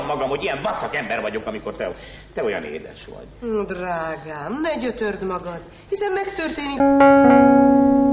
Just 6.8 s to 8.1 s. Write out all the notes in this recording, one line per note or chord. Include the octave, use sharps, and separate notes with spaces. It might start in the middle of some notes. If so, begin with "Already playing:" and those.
Already playing: C#4
C#4
B3
C#4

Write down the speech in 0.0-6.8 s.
magam, hogy ilyen vacak ember vagyok, amikor te, te olyan édes vagy. Drágám, ne gyötörd magad, hiszen megtörténik